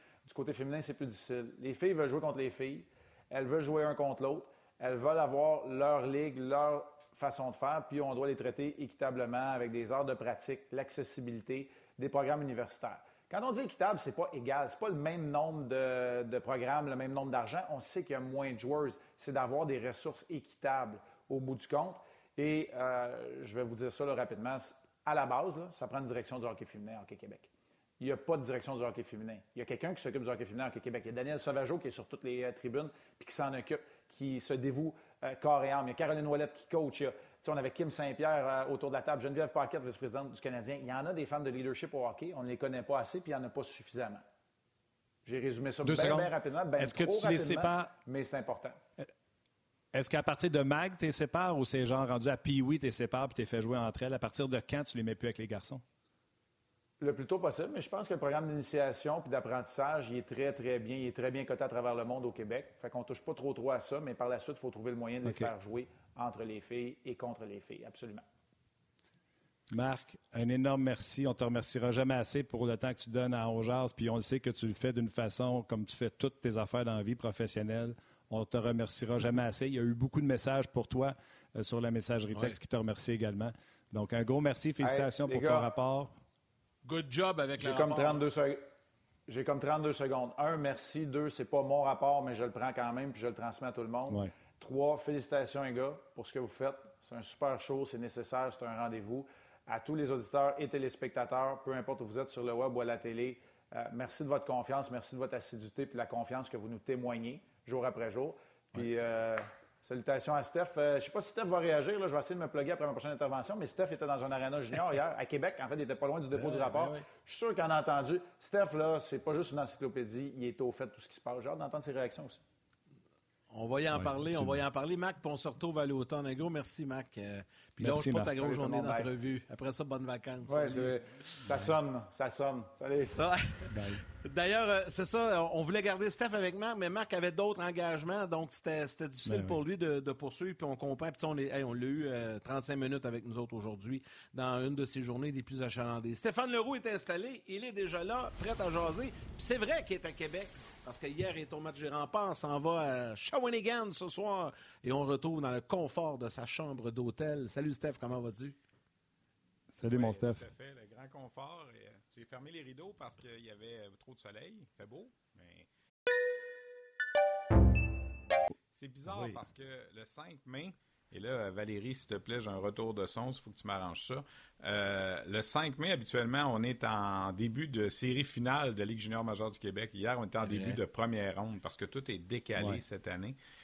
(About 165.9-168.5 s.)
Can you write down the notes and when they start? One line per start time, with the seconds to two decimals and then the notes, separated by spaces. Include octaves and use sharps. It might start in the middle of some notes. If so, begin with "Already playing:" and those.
166.07 B4 A6 A#6
167.00 F#6 A6
167.15 D5 G5
167.51 C2 F2 A2
167.75 E7
168.30 C#5 D#5 F5 G5